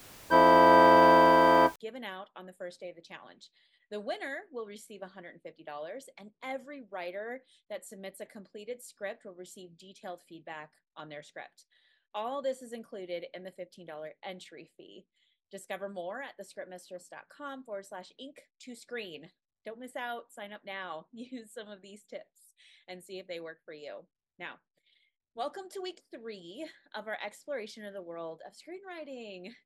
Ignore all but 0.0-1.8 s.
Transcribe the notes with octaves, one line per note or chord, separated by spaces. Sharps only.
F2 F3 E4 G6